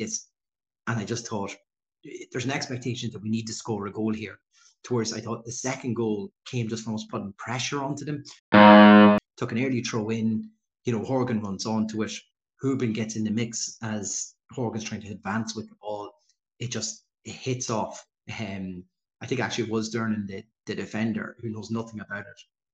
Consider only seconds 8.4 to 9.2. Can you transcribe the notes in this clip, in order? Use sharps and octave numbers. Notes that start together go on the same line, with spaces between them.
G#2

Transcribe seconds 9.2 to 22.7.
took an early throw in, you know, Horgan runs on onto it, Hoban gets in the mix as Horgan's trying to advance with the ball. It just it hits off. Um, I think actually it was Durnan, the, the defender, who knows nothing about it.